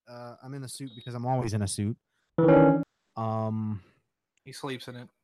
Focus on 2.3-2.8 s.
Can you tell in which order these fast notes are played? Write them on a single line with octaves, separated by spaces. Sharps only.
E3 D#3 C#4 D4